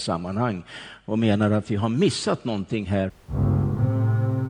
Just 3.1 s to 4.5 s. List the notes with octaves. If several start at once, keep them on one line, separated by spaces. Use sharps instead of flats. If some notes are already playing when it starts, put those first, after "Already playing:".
G1 C#2
A2 C3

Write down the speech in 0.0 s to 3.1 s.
sammanhang och menar att vi har missat någonting här